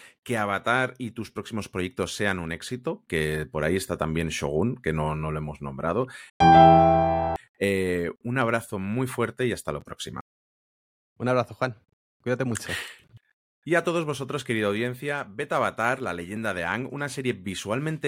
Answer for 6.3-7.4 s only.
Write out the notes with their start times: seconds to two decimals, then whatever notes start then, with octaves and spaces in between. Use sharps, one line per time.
6.40 E2 E3 G5
6.55 E5